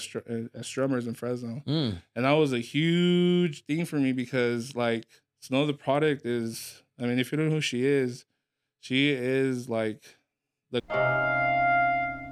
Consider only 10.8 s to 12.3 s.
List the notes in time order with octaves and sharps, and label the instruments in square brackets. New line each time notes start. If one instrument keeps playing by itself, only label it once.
[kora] C3 C#4 D#4 [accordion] F5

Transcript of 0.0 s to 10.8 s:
Str- at Strummers in Fresno Mm. and that was a huge thing for me because like Snow Tha Product is I mean if you don't know who she is, she is like the